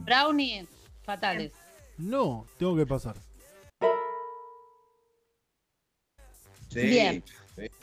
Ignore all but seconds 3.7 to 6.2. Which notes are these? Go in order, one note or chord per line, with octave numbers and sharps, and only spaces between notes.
A4 A#4 E5 B5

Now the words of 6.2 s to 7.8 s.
Sí, Bien. sí.